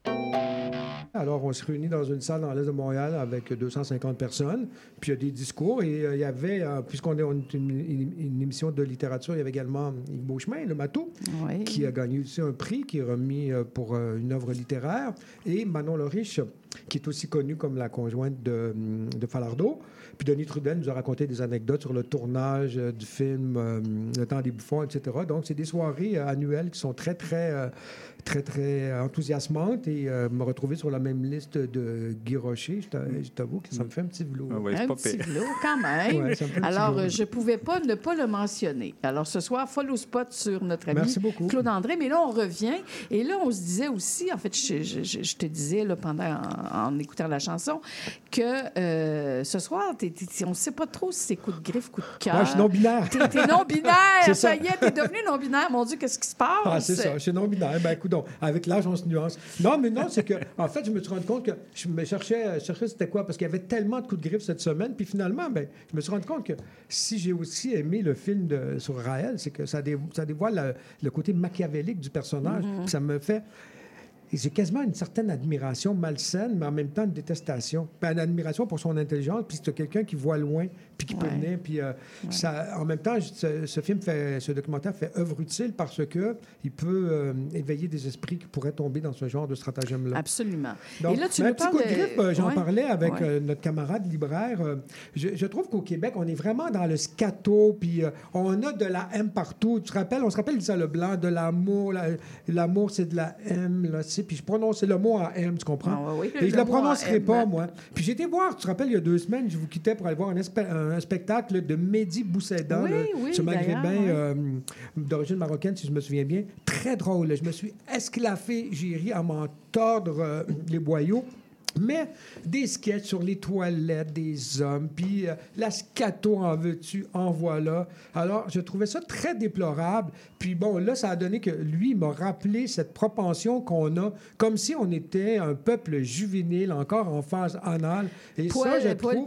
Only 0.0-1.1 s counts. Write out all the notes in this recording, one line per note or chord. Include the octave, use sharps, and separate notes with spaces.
B2 A3 C4 A#4 G5
D2 C4 E5 F5 G5
D2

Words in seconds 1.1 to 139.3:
Alors, on se réunit dans une salle dans l'est de Montréal avec 250 personnes, puis il y a des discours. Et euh, il y avait, euh, puisqu'on est on est une, une- une émission de littérature, il y avait également Yves Beauchemin, le matou, Oui. qui a gagné aussi un prix qui est remis euh, pour euh, une œuvre littéraire, et Manon Loriche, qui est aussi connue comme la conjointe de, de Falardeau. Puis Denis Trudel nous a raconté des anecdotes sur le tournage euh, du film Le temps des bouffons, etc. Donc, c'est des soirées annuelles qui sont très, très, très, très enthousiasmantes. Et euh, me retrouver sur la même liste de Guy Rocher, je t'a- je t'avoue que ça me fait un petit velours. Ah un pas petit velours, quand même. Ouais, Alors, velours. je ne pouvais pas ne pas le mentionner. Alors, ce soir, follow spot sur notre ami Merci beaucoup. Claude André. Mais là, on revient. Et là, on se disait aussi, en fait, je, je- je- je te disais là, pendant, en, en écoutant la chanson, que euh, ce soir, on ne sait pas trop si c'est coup de griffe, coup de cœur. Ouais, je suis non-binaire. T'es, t'es non-binaire. Ça ça. y est, t'es devenu non-binaire. Mon Dieu, qu'est-ce qui se passe? Ah, c'est ça. Je suis non-binaire. Ben, écoute, donc, avec l'âge, on se nuance. Non, mais non, c'est que, en fait, je me suis rendu compte que je me cherchais, je cherchais c'était quoi, parce qu'il y avait tellement de coups de griffe cette semaine. Puis finalement, ben, je me suis rendu compte que si j'ai aussi aimé le film de, sur Raël, c'est que ça, dé- ça dévoile le, le côté machiavélique du personnage. Puis Ça me fait. J'ai quasiment une certaine admiration malsaine, mais en même temps une détestation. Ben, une admiration pour son intelligence, puis c'est quelqu'un qui voit loin, puis qui peut venir. Puis euh, ça, en même temps, ce, ce film fait, ce documentaire fait œuvre utile parce que il peut euh, éveiller des esprits qui pourraient tomber dans ce genre de stratagème-là. Absolument. Donc, Et là, tu nous parles coup de griffe, euh, j'en Ouais. parlais avec notre camarade libraire. je, je trouve qu'au Québec, on est vraiment dans le scato, puis on a de la M partout. Tu te rappelles, on se rappelle ça, le blanc, de l'amour. la- L'amour, c'est de la M, là, tu sais, puis je prononce le mot en M, tu comprends? Ah, oui, Et je le prononcerai pas, moi. Puis été voir, tu te rappelles, il y a deux semaines, je vous quittais pour aller voir un, un- un spectacle de Mehdi Boussédan, Oui, là, oui, ce maghrébin ouais. euh, d'origine marocaine, si je me souviens bien. Très drôle. Je me suis esclaffé, j'ai ri à m'en tordre euh, les boyaux. Mais des sketchs sur les toilettes des hommes, puis euh, la scato en veux-tu, en voilà. Alors, je trouvais ça très déplorable. Puis bon, là, ça a donné que lui m'a rappelé cette propension qu'on a, comme si on était un peuple juvénile, encore en phase anale. Et Poil, ça, je poil trouve...